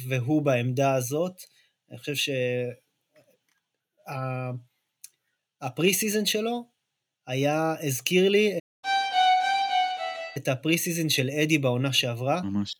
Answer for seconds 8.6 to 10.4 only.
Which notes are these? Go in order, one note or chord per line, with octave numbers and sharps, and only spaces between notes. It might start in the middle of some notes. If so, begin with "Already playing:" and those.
G5
F#5
G5
F#5
E5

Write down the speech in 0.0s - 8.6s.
והוא בעמדה הזאת. אני חושב שה pre-season שלו היה, הזכיר לי